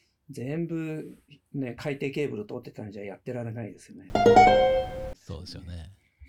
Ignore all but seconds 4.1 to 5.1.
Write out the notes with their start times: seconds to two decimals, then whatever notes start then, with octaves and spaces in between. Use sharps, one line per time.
4.15 F5
4.26 A#4
4.36 F#5
4.47 C5